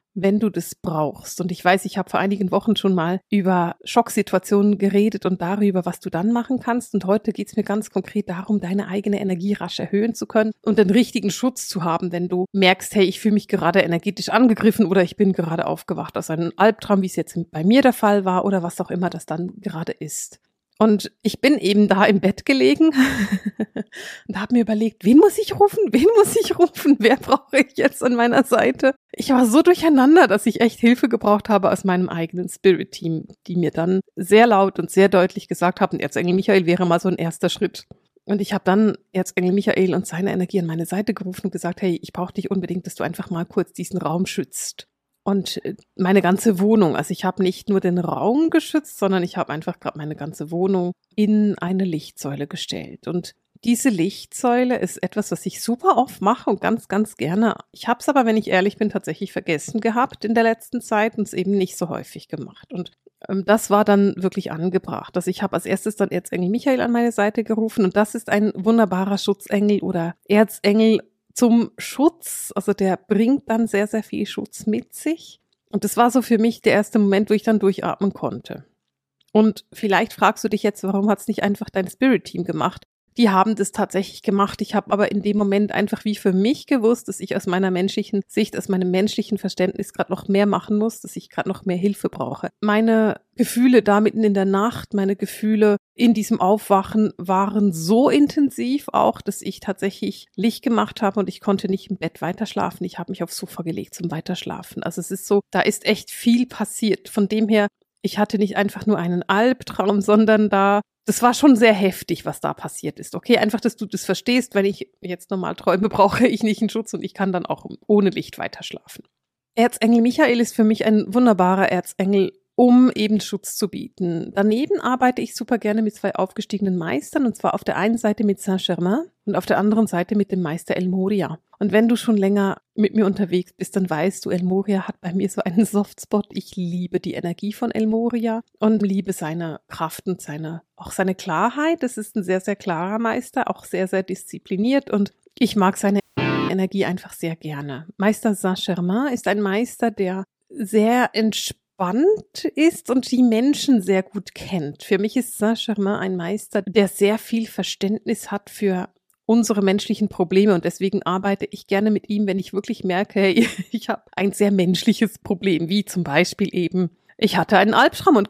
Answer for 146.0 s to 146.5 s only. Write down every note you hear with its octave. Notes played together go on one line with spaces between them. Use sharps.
G2 C3 E3 A3 D4 F4